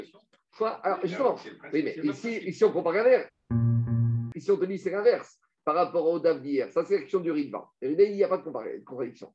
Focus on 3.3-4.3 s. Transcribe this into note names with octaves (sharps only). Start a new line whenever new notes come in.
A#2
A#2